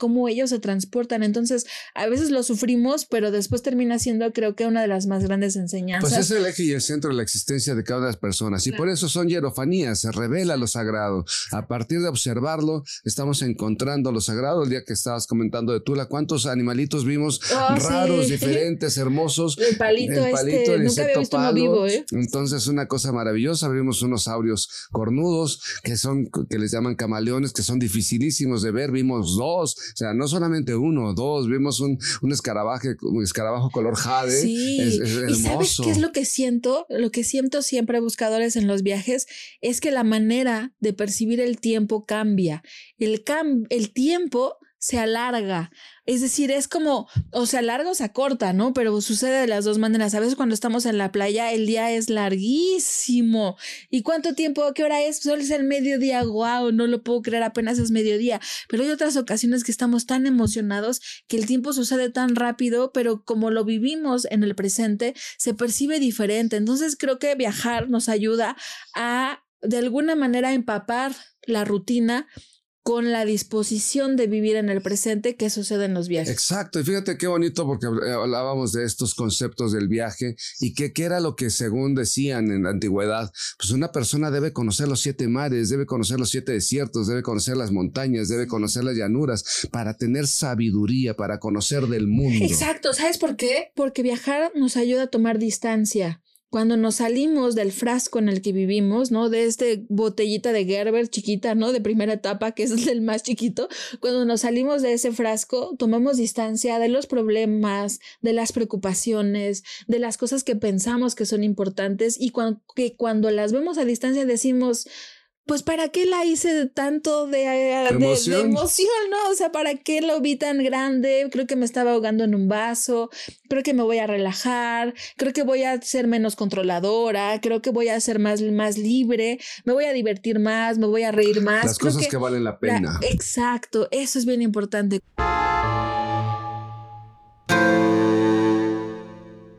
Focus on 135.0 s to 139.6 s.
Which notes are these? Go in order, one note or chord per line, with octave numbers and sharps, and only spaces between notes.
B1 F4 G#4 A4 G#5
A2 D5
A2 F3 B4 C5